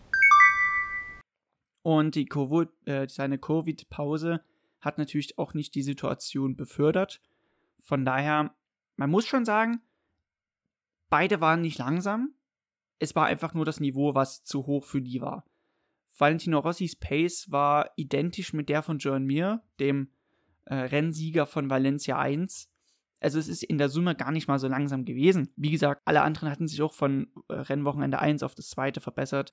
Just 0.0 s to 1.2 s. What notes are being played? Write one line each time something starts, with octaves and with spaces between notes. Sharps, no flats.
G6
C#7
D6
B6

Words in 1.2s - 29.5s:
und die COVID, äh, seine Covid-Pause hat natürlich auch nicht die Situation befördert. Von daher, man muss schon sagen, beide waren nicht langsam. Es war einfach nur das Niveau, was zu hoch für die war. Valentino Rossis Pace war identisch mit der von John Mir, dem äh, Rennsieger von Valencia 1. Also es ist in der Summe gar nicht mal so langsam gewesen. Wie gesagt, alle anderen hatten sich auch von äh, Rennwochenende 1 auf das zweite verbessert.